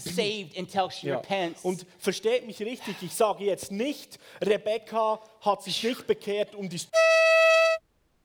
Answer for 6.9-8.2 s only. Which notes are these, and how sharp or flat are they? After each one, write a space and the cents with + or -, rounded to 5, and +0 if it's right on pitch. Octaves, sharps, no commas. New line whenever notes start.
E5 -25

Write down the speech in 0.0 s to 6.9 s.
saved until she Ja. repents. Und versteht mich richtig, ich sage jetzt nicht, Rebekka hat sich nicht bekehrt und ist